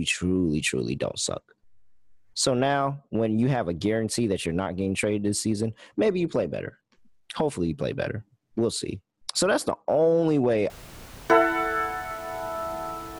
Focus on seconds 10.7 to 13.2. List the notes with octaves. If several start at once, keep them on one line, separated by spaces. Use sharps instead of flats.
E4 A4 F#5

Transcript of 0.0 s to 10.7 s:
truly, truly don't suck. So now, when you have a guarantee that you're not getting traded this season, maybe you play better. Hopefully, you play better. We'll see. So that's the only way